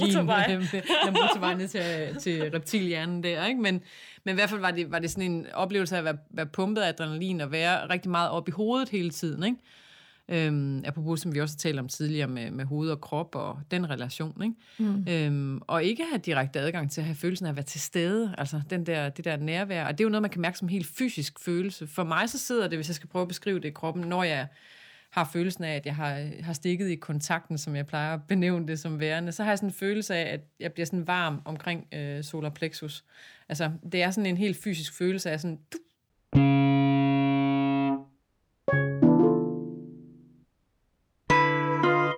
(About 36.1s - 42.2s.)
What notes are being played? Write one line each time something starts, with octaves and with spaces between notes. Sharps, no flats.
C#3 C#4
C#3 C#5
E3 B3 D4 E4
F4 A4
D3 E4 B4
F4 D#5 F5 C6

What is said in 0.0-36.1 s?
Motorvej. Der motorvej ned til, til reptilhjernen der, ikke? Men, men i hvert fald var det, var det sådan en oplevelse af at være, være pumpet af adrenalin og være rigtig meget op i hovedet hele tiden, ikke? Øhm, apropos, som vi også talte om tidligere med, med hoved og krop og den relation. Ikke? Mm. Øhm, og ikke have direkte adgang til at have følelsen af at være til stede, altså den der, det der nærvær. Og det er jo noget, man kan mærke som en helt fysisk følelse. For mig så sidder det, hvis jeg skal prøve at beskrive det i kroppen, når jeg har følelsen af, at jeg har, har stikket i kontakten, som jeg plejer at benævne det som værende, så har jeg sådan en følelse af, at jeg bliver sådan varm omkring øh, solar plexus. Altså, det er sådan en helt fysisk følelse af sådan, du,